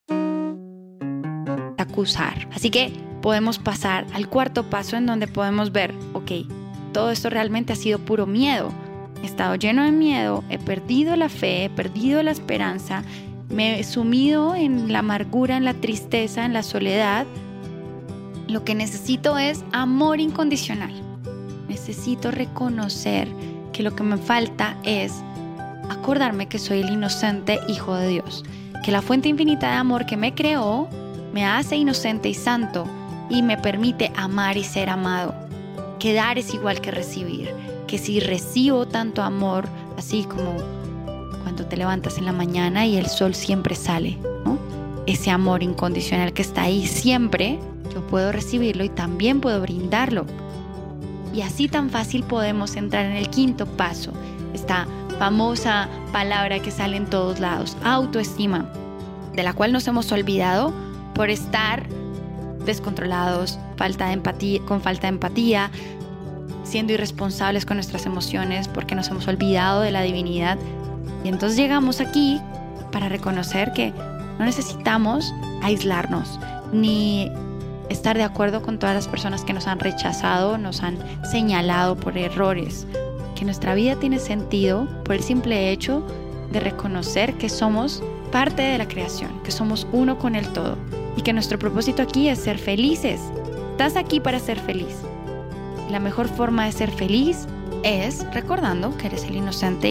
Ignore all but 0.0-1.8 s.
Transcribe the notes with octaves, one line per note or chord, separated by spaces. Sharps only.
F#3 D#4
C#3
D#3
C#3 C#4
C3